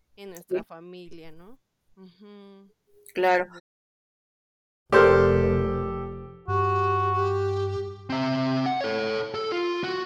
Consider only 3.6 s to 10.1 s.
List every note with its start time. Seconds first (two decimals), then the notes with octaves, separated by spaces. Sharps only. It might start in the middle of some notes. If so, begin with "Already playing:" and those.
4.92 F1 G4 A4 A#4 C5 D5
6.48 G2 F#4 G4
7.13 G4
8.10 C4 E5
8.66 F#5
8.81 A4 C#5
9.34 A4
9.52 F4
9.84 F#4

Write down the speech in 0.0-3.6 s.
en nuestra Sí. familia, ¿no? Claro.